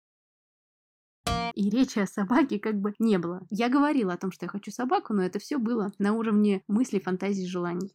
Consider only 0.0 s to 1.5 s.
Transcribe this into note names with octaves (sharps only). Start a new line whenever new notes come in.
F3 A#3 C#4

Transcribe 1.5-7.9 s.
И речи о собаке как бы не было. Я говорила о том, что я хочу собаку, но это все было на уровне мыслей, фантазий, желаний.